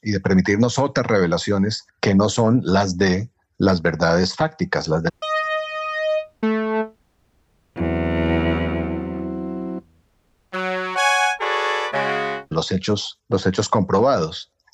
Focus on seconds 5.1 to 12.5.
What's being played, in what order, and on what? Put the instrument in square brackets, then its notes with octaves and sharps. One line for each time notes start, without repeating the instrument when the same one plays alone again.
[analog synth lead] D#5
A3
[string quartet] E2 [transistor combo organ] F#3 C4 E4
[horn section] F#3
C#5 F#5 G#5
F#4 G#4 A4 B4 C#5 D5
C#3 G#3 F#4